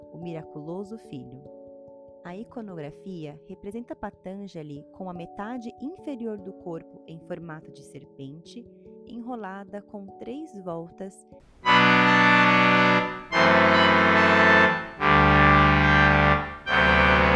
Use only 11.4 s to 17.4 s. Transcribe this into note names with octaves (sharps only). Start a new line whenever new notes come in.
B2 F#3 B3 D4 B5
A5
F#2 E3 A3 C4 C6
B5
A5
D2 D3 G3
G5
D2 C3 F#3 B3 G5